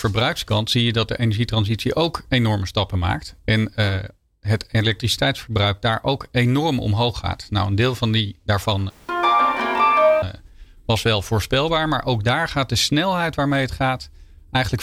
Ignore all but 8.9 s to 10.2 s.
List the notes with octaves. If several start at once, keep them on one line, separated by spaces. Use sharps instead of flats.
F4
F5 G#5 A#5 D6
C4 D4 C#5
A#3 B3 E4 F#4
A5 B5 D6
D#4